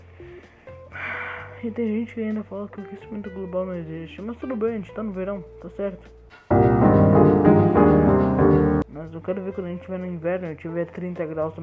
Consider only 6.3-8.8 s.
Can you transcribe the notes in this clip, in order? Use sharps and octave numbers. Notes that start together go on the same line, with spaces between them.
C2 A#2 G3
G2 D#3 G#3 C4
D3 G3 A#3 F4 G#4
G#2 F3 G#3 D#4 G4
D#2 D#3 G3 D4 G#4
C3 G3 C4
D#2 D3 G3